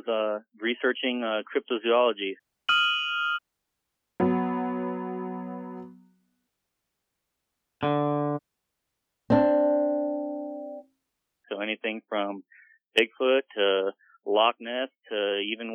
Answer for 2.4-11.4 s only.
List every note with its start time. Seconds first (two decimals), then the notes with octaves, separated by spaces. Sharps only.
2.69 D#6 F6 D#7 F#7
4.20 F#3 B3
7.83 D3
9.30 C4 D4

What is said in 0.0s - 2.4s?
as uh, researching uh, cryptozoology.